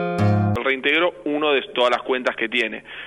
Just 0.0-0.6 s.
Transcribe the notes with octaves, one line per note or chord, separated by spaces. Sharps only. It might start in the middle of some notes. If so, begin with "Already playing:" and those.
Already playing: F3 G#4
G#2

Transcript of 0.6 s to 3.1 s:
el reintegro uno de todas las cuentas que tiene